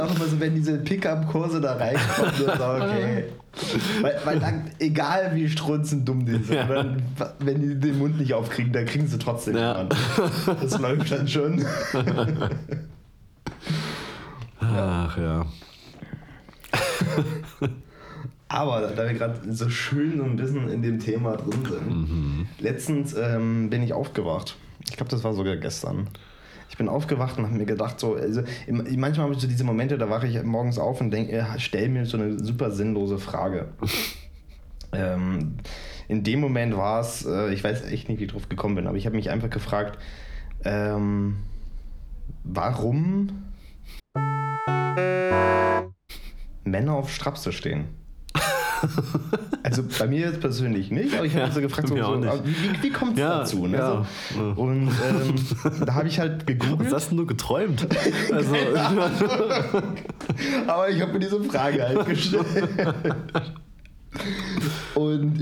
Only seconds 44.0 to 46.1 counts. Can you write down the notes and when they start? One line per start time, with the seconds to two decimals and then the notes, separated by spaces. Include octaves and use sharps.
44.16 C#3 A4
44.67 C#3 F#4
44.97 F#3
45.31 F#2 A3 A#3 E4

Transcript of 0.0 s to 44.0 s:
auch immer so, wenn diese Pickup-Kurse da reinkommen, so, okay. Weil, weil dann, egal wie strunzend dumm die sind, Ja. wenn, wenn die den Mund nicht aufkriegen, dann kriegen sie trotzdem Ja. jemanden. Das läuft dann schon. Ach ja. Aber da- wir gerade so schön so ein bisschen in dem Thema drin sind, letztens ähm, bin ich aufgewacht. Ich glaube, das war sogar gestern. Ich bin aufgewacht und habe mir gedacht, so, also, manchmal habe ich so diese Momente, da wache ich morgens auf und denke, stell mir so eine super sinnlose Frage. ähm, in dem Moment war es, äh, ich weiß echt nicht, wie ich drauf gekommen bin, aber ich habe mich einfach gefragt, ähm, warum